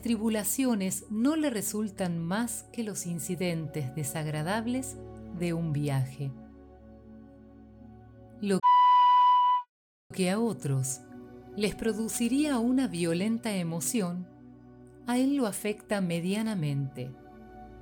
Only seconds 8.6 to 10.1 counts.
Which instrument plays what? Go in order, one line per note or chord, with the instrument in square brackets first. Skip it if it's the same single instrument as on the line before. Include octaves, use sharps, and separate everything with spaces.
[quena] B5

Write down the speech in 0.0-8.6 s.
tribulaciones no le resultan más que los incidentes desagradables de un viaje. Lo